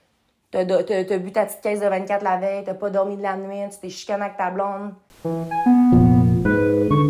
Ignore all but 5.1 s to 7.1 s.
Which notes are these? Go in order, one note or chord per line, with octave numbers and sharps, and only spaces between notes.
E3
G#5
B3
F1 A#2 F3
G#2 B4
D3 C#6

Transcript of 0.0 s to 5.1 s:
t'as, bu ta petite caisse de 24 la veille, t'as pas dormi de la nuit, tu t'es chicané avec ta blonde,